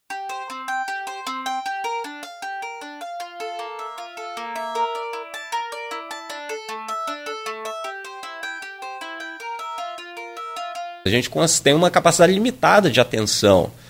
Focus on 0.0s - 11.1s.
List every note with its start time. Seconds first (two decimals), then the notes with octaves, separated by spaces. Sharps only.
0.10 G4
0.29 C5
0.50 C4
0.68 G5
0.88 G4
1.07 C5
1.27 C4
1.46 G5
1.66 G4
1.84 A#4
2.04 D4
2.23 F5
2.42 G4
2.62 A#4
2.81 D4
3.01 F5
3.20 F4
3.40 A4
3.59 A#3
3.79 E5
3.98 F4
4.17 A4
4.37 A#3
4.56 E5
4.75 A#4
4.95 D5
5.13 E4
5.34 A5
5.52 A#4
5.72 D5
5.91 E4
6.11 A5
6.30 D4
6.49 A4
6.69 A3
6.88 E5
7.07 D4
7.26 A4
7.46 A3
7.65 E5
7.84 G4
8.04 C5
8.23 E4
8.43 G5
8.62 G4
8.82 C5
9.01 E4
9.20 G5
9.40 A#4
9.59 E5
9.78 F4
9.98 F4
10.17 A#4
10.37 E5
10.56 F4
10.75 F4